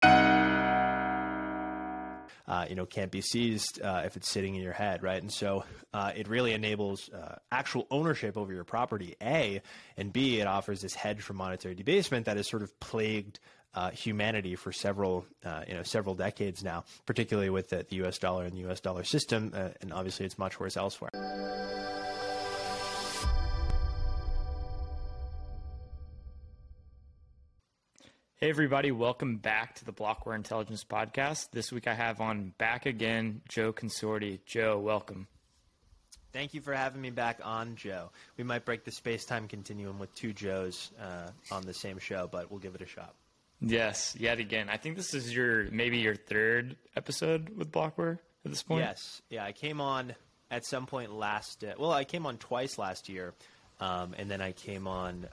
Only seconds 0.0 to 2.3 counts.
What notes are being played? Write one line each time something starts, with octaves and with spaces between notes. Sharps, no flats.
C2 D#4 F#5 F#6 C#7 D#7